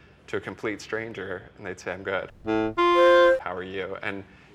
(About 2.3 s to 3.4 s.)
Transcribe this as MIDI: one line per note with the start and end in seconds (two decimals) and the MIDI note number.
2.47 2.67 45
2.78 3.28 65
2.96 3.32 72